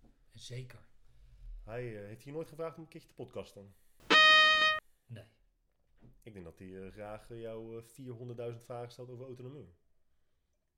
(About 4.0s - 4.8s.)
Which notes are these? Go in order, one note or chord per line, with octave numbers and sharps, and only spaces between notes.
D#5